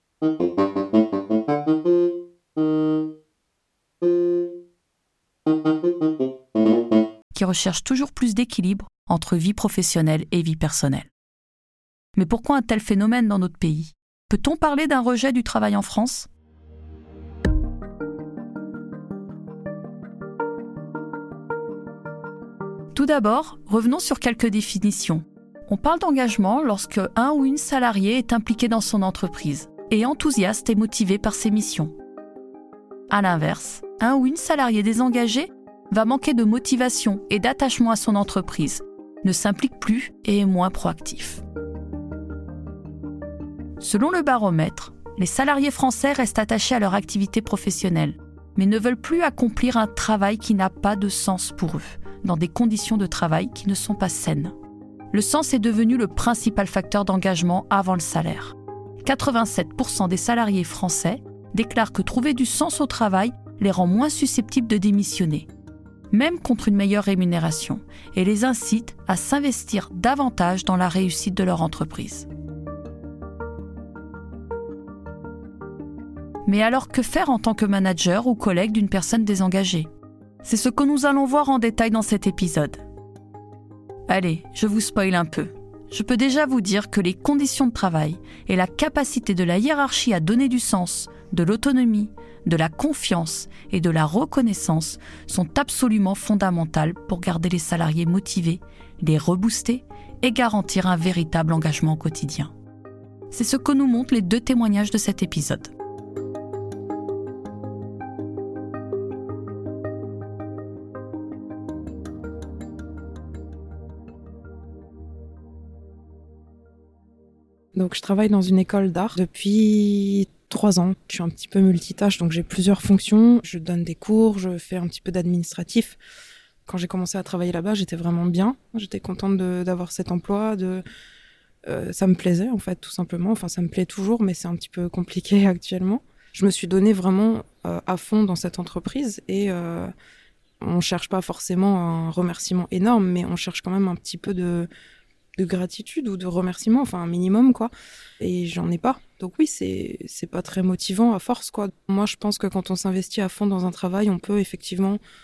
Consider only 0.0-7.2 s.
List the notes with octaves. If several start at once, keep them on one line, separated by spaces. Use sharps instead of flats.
D#3
F2
G2
G2
A2
G2
A2
D3
D#3
F3
D#3
F3
D#3
D#3
F3
D#3
C3
A2
A2
A#2
A2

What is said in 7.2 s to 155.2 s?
qui recherchent toujours plus d'équilibre entre vie professionnelle et vie personnelle. Mais pourquoi un tel phénomène dans notre pays? Peut-on parler d'un rejet du travail en France? Tout d'abord, revenons sur quelques définitions. On parle d'engagement lorsque un ou une salarié est impliqué dans son entreprise et enthousiaste et motivé par ses missions. À l'inverse, un ou une salariée désengagée va manquer de motivation et d'attachement à son entreprise, ne s'implique plus et est moins proactif. Selon le baromètre, les salariés français restent attachés à leur activité professionnelle, mais ne veulent plus accomplir un travail qui n'a pas de sens pour eux, dans des conditions de travail qui ne sont pas saines. Le sens est devenu le principal facteur d'engagement avant le salaire. 87% des salariés français déclare que trouver du sens au travail les rend moins susceptibles de démissionner, même contre une meilleure rémunération, et les incite à s'investir davantage dans la réussite de leur entreprise. Mais alors que faire en tant que manager ou collègue d'une personne désengagée? C'est ce que nous allons voir en détail dans cet épisode. Allez, je vous spoil un peu je peux déjà vous dire que les conditions de travail et la capacité de la hiérarchie à donner du sens, de l'autonomie, de la confiance et de la reconnaissance sont absolument fondamentales pour garder les salariés motivés, les rebooster et garantir un véritable engagement au quotidien. C'est ce que nous montrent les deux témoignages de cet épisode. Donc, je travaille dans une école d'art depuis trois ans. Je suis un petit peu multitâche, donc j'ai plusieurs fonctions. Je donne des cours, je fais un petit peu d'administratif. Quand j'ai commencé à travailler là-bas, j'étais vraiment bien. J'étais contente d'avoir cet emploi, euh, ça me plaisait en fait tout simplement. Enfin, ça me plaît toujours, mais c'est un petit peu compliqué actuellement. Je me suis donné vraiment euh, à fond dans cette entreprise et euh, on cherche pas forcément un remerciement énorme, mais on cherche quand même un petit peu de de gratitude ou de remerciement, enfin un minimum quoi. Et j'en ai pas. Donc oui, c'est c'est pas très motivant à force quoi. Moi, je pense que quand on s'investit à fond dans un travail, on peut effectivement